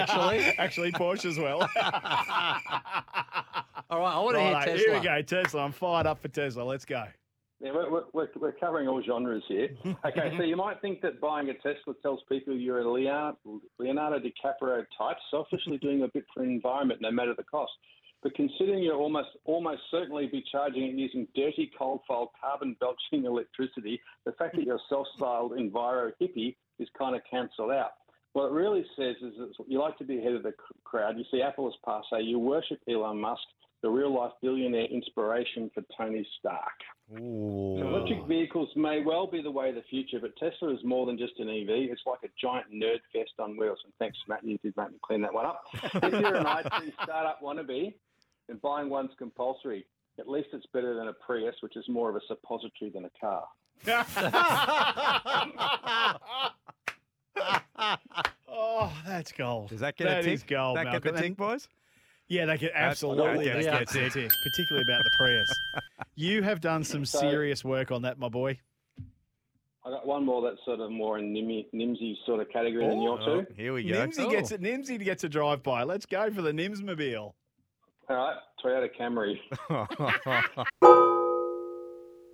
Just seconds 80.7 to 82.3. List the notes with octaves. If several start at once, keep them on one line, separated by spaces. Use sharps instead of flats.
F4 A4 B4 C#5 G#5 D#6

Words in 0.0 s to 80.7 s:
actually. actually, Porsche as well. All right, I want to Righto, hear Here we go, Tesla. I'm fired up for Tesla. Let's go. Yeah, we're, we're- we're, covering all genres here. Okay, so you might think that buying a Tesla tells people you're a Leonardo, Leonardo DiCaprio type, selfishly doing a bit for the environment, no matter the cost. But considering you'll almost almost certainly be charging it using dirty, coal-fired, carbon-belching electricity, the fact that you're a self-styled enviro hippie is kind of cancelled out. What it really says is that you like to be ahead of the crowd. You see Apple as passe. You worship Elon Musk, the real-life billionaire inspiration for Tony Stark. So electric vehicles may well be the way of the future, but Tesla is more than just an EV. It's like a giant nerd fest on wheels. And thanks, Matt. You did make me clean that one up. if you're an IT startup wannabe, then buying one's compulsory. At least it's better than a Prius, which is more of a suppository than a car. Oh, that's gold. Does that get That a tick? is gold, that get the tick, boys? Yeah, they get absolutely that they gets get a a tick, particularly about the Prius. You have done some So- serious work on that, my boy. I got one more that's sort of more in Nimmy, Nimsy sort of category than your Oh, two. here we go. Nimsy gets it. Nimsy gets a drive by. Let's go for the Nimsmobile. All right, Toyota Camry.